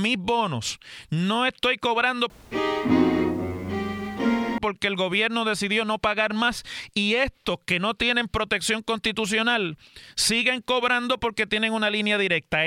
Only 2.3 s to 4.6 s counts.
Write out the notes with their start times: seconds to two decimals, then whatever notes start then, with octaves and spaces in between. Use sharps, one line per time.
2.51 D#4 G4 G#4
2.85 F2 B2 C4 D#4 F#4 G#4
3.36 F#2
3.67 G#3 G4
4.17 A3 A#3 C4 C#4 F4 A#4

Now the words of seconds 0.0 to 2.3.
mis bonos. No estoy cobrando